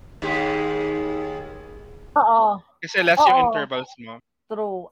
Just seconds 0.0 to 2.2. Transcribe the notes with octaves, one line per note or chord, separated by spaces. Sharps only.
D#2 G#3 G4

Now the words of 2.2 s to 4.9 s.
Oo. Kasi less yung Oo. intervals mo. True.